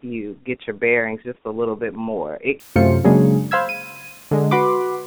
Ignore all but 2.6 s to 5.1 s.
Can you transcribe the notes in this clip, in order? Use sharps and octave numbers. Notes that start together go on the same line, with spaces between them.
F#2 C3 A3 F4 C5 C#7
C#3 F#3 G#3 A#3 D4 G#4
C5 F5 B5 E6 G#6
D#7
D3 G#3
F#4 B4 F#5 B5 C6 D6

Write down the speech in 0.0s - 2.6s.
you get your bearings just a little bit more. It,